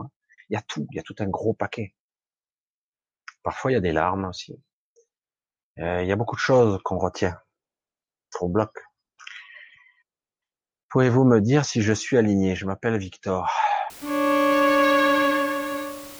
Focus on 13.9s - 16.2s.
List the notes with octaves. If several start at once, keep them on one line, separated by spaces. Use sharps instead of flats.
D4 C#5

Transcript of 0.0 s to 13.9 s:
Hein. Il y a tout, il y a tout un gros paquet. Parfois, il y a des larmes aussi. Euh, il y a beaucoup de choses qu'on retient, qu'on bloque. Pouvez-vous me dire si je suis aligné? Je m'appelle Victor.